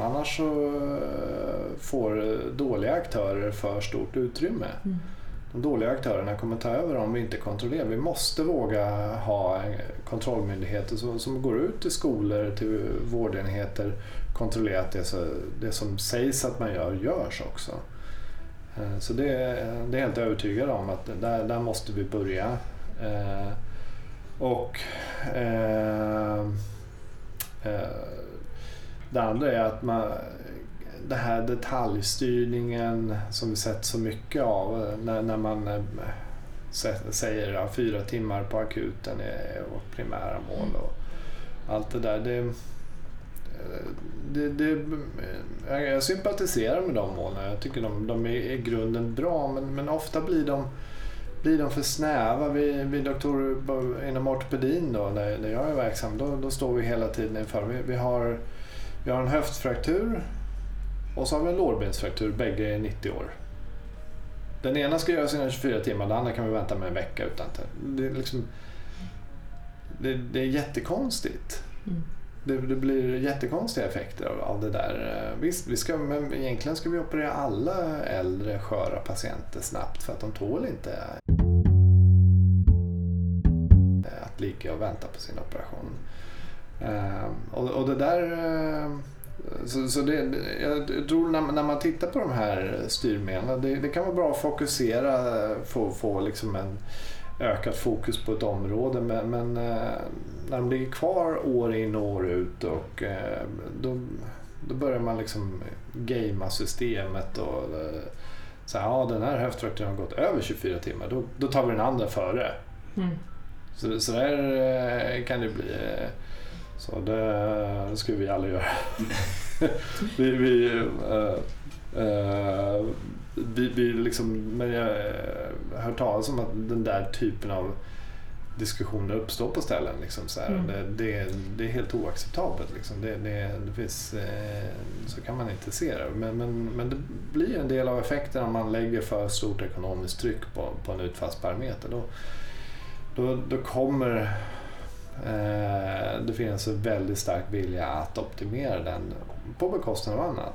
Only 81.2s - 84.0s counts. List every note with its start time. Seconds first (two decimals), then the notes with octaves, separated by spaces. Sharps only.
81.29 E2
81.39 F2
81.65 F#2
82.67 F2
83.45 E2
83.71 F#2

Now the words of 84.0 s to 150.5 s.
att ligga och vänta på sin operation. Uh, och, och, det där uh, så, så det, jag tror när, när man tittar på de här styrmedlen, det, det kan vara bra att fokusera, få, få liksom en ökat fokus på ett område men, men eh, när de ligger kvar år in och år ut och eh, då, då börjar man liksom gamea systemet och eh, så här, ja den här höftfrakturen har gått över 24 timmar, då, då tar vi den andra före. Mm. Så, så där kan det bli. Så det skulle vi aldrig göra. vi, vi, uh, uh, vi, vi liksom, men jag har hört talas om att den där typen av diskussioner uppstår på ställen. Liksom, så, mm. det, det, det, är helt oacceptabelt. Liksom. Det, det, finns, eh, så kan man inte se det. Men, men, men det blir en del av effekten om man lägger för stort ekonomiskt tryck på, på en utfallsparameter. Då, då, då kommer eh, det finns en väldigt stark vilja att optimera den på bekostnad av annat.